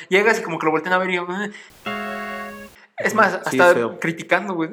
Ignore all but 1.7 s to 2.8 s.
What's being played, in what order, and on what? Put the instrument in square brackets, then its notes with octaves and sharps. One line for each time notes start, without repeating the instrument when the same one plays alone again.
[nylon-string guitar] G#3 [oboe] F#4 [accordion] C#5 [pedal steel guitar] E5 F5